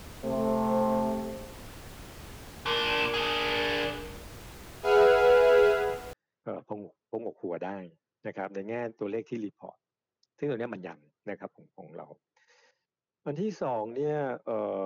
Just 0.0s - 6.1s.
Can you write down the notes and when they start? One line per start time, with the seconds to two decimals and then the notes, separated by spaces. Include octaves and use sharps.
0.24 C3 A3 C5
2.66 A#2 D4 A#4
3.14 D4 G#4
4.83 G#4 B4 E5 F#5 F6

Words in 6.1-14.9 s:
เอ่อผงกผงกหัวได้ นะครับในแง่ตัวเลขที่ report ซึ่งตัวนี้มันยังนะครับของของเราอันที่สองเนี่ยเอ่